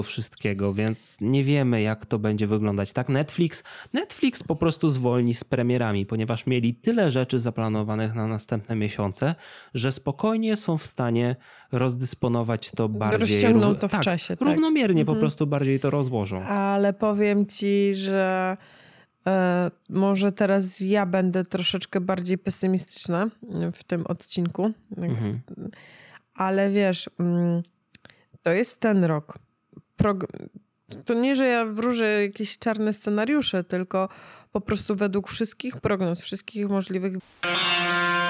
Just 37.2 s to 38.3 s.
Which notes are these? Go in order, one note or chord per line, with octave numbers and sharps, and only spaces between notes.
F3
F#3
F3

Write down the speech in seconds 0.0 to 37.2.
wszystkiego, więc nie wiemy, jak to będzie wyglądać. Tak, Netflix, Netflix po prostu zwolni z premierami, ponieważ mieli tyle rzeczy zaplanowanych na następne miesiące, że spokojnie są w stanie rozdysponować to bardziej. Rozciągną to w tak, czasie. Tak. Równomiernie mhm. po prostu bardziej to rozłożą. Ale powiem ci, że e, może teraz ja będę troszeczkę bardziej pesymistyczna w tym odcinku. Mhm. Ale wiesz, mm, to jest ten rok. Prog to nie, że ja wróżę jakieś czarne scenariusze, tylko po prostu według wszystkich prognoz, wszystkich możliwych